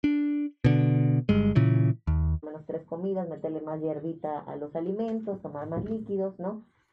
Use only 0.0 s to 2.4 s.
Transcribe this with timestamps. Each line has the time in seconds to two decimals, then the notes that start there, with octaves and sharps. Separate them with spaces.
0.04 D4
0.64 B2 D3
1.29 G1 G2 G#3
1.55 A#2 C#3 E3
2.07 D#2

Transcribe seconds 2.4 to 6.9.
menos tres comidas, meterle más hierbita a los alimentos, tomar más líquidos, ¿no?